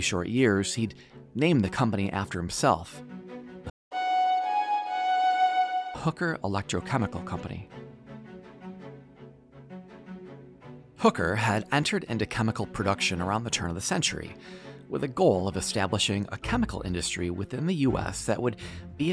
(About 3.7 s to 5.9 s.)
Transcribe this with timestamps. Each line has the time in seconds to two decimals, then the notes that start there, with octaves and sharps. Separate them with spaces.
3.93 F#5
4.44 G#5
4.88 F#5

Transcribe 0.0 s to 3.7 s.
short years, he'd named the company after himself, the